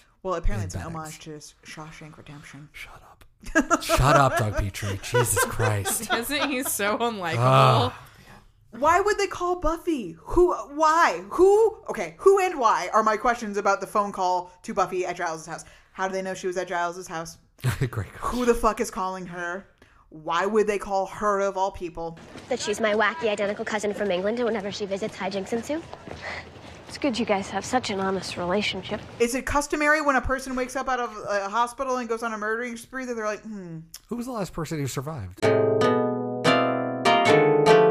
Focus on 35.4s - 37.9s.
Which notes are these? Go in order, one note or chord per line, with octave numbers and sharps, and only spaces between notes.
A2 C3 G#3
B2 B3
B2 B3 C4 E4 D5 F5
G3 A#3 F4 A#4 D#5 A#5
D3 D#3 G#3 A4 B4 C#5
F3 A3 G4 B4